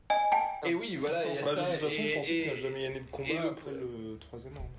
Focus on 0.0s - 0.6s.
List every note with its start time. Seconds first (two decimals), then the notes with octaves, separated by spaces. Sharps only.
0.10 D#5 G#5
0.32 G5 A5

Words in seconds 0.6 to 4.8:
un Et oui, voilà, il y a Bah, de ça, toute façon, et- Francis n'a jamais gagné de combat le- après le troisième round.